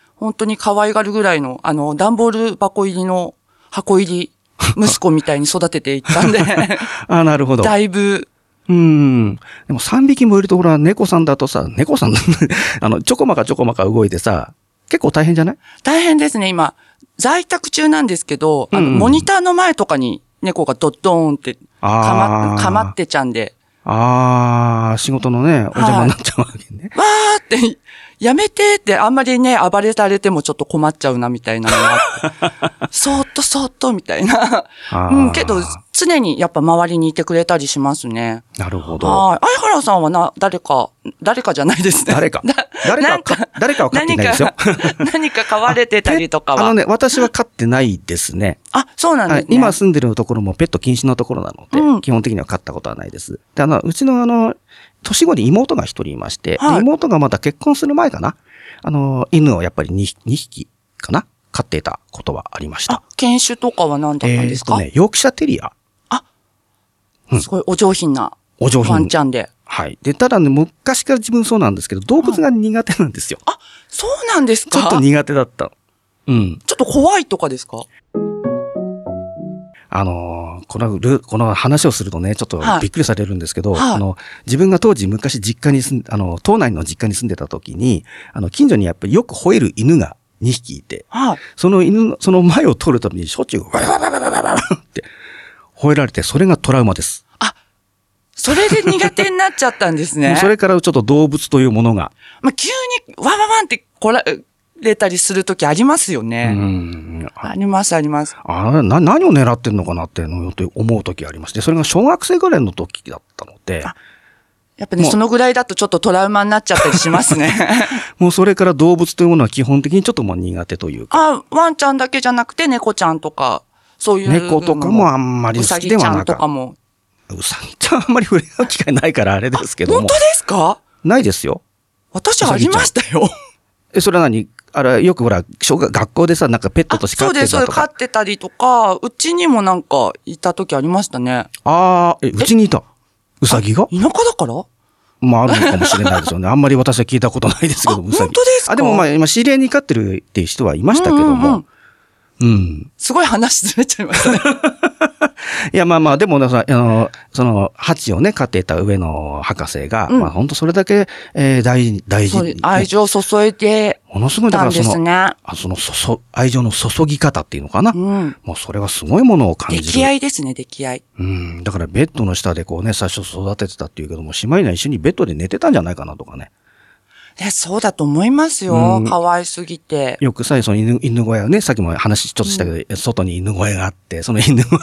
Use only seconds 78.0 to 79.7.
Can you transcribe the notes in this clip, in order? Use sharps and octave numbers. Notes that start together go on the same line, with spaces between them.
E3 G#3 G#4
B2 C#5
F#3 D#5
F#2 E5
D#3 F#3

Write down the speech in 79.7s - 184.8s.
あのーこのル、この話をするとね、ちょっとはいびっくりされるんですけど、はいあの、自分が当時昔実家に住ん、あの、島内の実家に住んでた時に、あの、近所にやっぱりよく吠える犬が2匹いて、はい。その犬の、その前を通るたびにしょっちゅう、ワワワワワワワって吠えられて、それがトラウマです。それで苦手になっちゃったんですね。それからちょっと動物というものが、まあ、急にワンワンワンって来られたりするときありますようね。ん、ああります、あります。あな何を狙ってんのかなってのを思う時ありまして、それが小学生ぐらいの時だったので、あやっぱね、そのぐらいだとちょっとトラウマになっちゃったりしますね。もうそれから動物というものは基本的にちょっともう苦手というか、あ、ワンちゃんだけじゃなくて猫ちゃんとか、そういうの猫とかもあんまり好きではなうさぎちゃんとかった。かも。うさぎちゃんあんまり触れ合う機会ないからあれですけども本当。ですか？ないですよ。私ありましたよ。え、それは何？あれ、よくほら、小学学校でさ、なんかペットとして飼ってそうです、そうです。飼たとか。ってたりとか、うちにもなんかいた時ありましたね。ああ、え、うちにいた？うさぎが？田舎だから？まああるのかもしれないですよね。あんまり私は聞いたことないですけど、あうさぎ。本当ですか？あ、でもまあ今知り合いに飼ってるっていう人はいましたけどうんうんうもん。うん。すごい話ずれちゃいましたね。いや、まあまあ、でもあの、その、蜂をね、飼っていた上野博士が、うんまあ本当それだけ、えー大事、大事ね、愛情を注いでものすごい、だからその、ですね。あその、そそ、愛情の注ぎ方っていうのかな。うん。もうそれはすごいものを感じる。出来合いですね、出来合い。うん。だからベッドの下でこうね、最初育ててたっていうけども、しまいには一緒にベッドで寝てたんじゃないかなとかね。え、そうだと思いますよう。ん可愛すぎて。よくさ、その犬、犬小屋をね、さっきも話ちょっとしたけど、外に犬小屋があって、その犬の